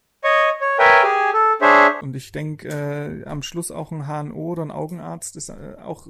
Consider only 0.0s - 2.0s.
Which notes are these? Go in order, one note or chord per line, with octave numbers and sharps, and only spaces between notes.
C#5 D#5 C#6
C#5
A#4 B4 C#5 E5 G5 G#5
G4 G#4 G#5
A4
D4 G#4 C5 C#5 E5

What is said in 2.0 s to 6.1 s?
Und ich denke, äh, am Schluss auch ein HNO oder ein Augenarzt ist äh, auch